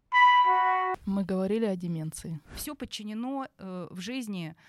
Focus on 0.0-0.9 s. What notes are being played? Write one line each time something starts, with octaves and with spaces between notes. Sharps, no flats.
B5
F#4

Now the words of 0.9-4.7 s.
Мы говорили о деменции. Все подчинено э, в жизни